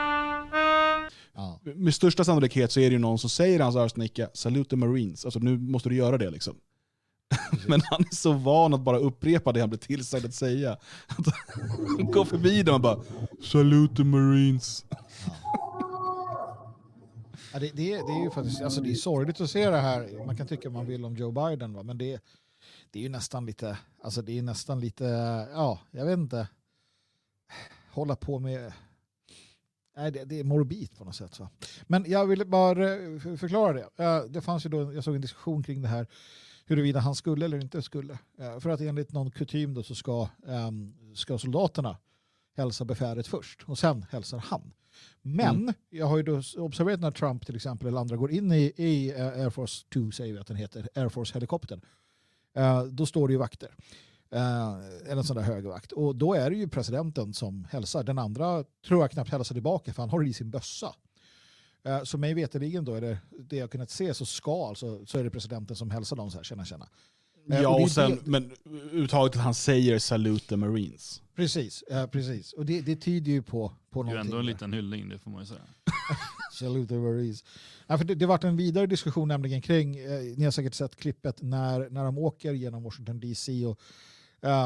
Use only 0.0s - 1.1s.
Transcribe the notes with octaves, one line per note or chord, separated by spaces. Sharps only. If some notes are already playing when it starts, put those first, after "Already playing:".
Already playing: D4
D#4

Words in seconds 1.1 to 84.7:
Ja. Med största sannolikhet så är det ju någon som säger hans hörsnäcka Salute the Marines. Alltså nu måste du göra det liksom. Men han är så van att bara upprepa det han blir tillsagd att säga. Han går förbi dem och bara Salute the Marines. Ja, det, det, är- det är ju faktiskt, alltså det är sorgligt att se det här. Man kan tycka man vill om Joe Biden, va? men det, det är ju nästan lite, alltså det är nästan lite, ja, jag vet inte, hålla på med, nej, det, det är morbid på något sätt. Va? Men jag ville bara eh, för- förklara det. Eh, Det fanns ju då, jag såg en diskussion kring det här huruvida han skulle eller inte skulle. Eh, För att enligt någon kutym då så ska, ehm, ska soldaterna hälsa befälet först och sen hälsar han. Men jag har ju då observerat när Trump till exempel eller andra går in i, i Air Force 2, säger vi att den heter, Air Force-helikoptern. Eh, Då står det ju vakter. Eh, eller en sån där högervakt. Och då är det ju presidenten som hälsar. Den andra tror jag knappt hälsar tillbaka för han har det i sin bössa. Eh, Så mig veterligen då är det, det jag kunnat se så ska alltså, så är det presidenten som hälsar dem så här, tjena tjena. Eh, Ja, och och sen, det- men uttaget att han säger salute the marines. Precis, eh, precis. Och det, det tyder ju på, på Det är ju någonting. ändå en liten hyllning, det får man ju säga. Salute the Marines. Ja, för det, det varit en vidare diskussion nämligen kring, eh, ni har säkert sett klippet när, när de åker genom Washington DC och